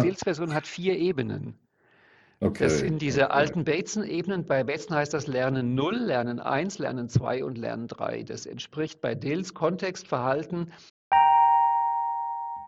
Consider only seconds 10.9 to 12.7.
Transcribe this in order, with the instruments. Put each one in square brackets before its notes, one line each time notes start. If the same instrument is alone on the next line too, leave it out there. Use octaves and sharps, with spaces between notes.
[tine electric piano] G5 A#5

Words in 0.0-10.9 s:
Dills-Version hat vier Ebenen. Okay. Das sind diese okay. alten Bateson-Ebenen. Bei Bateson heißt das Lernen 0, Lernen 1, Lernen 2 und Lernen 3. Das entspricht bei Dills Kontext, Verhalten,